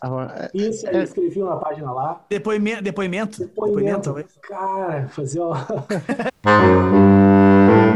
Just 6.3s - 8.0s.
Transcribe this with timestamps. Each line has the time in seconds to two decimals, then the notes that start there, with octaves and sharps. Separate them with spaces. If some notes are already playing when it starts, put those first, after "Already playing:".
6.46 G#2
6.60 F#2
6.92 G2
7.68 A2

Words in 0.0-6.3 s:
Uh, isso, aí é... escreviam na página lá. Depoimento? Depoimento, depoimento, depoimento Cara, fazia.